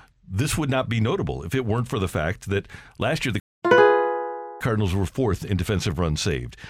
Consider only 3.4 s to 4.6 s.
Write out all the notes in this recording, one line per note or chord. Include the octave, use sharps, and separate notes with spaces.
F4
B4
G#4